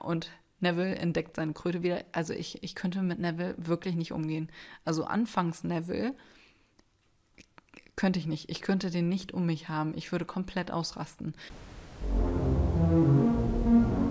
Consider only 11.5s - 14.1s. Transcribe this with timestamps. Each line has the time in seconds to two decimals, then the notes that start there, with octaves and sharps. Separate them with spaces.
12.01 F#1
12.19 F2
12.36 C2
12.56 F2
12.75 E3
13.02 C#3
13.16 A#3
13.34 A#1
13.46 D#1
13.65 A#3
13.78 A#1
13.90 F#2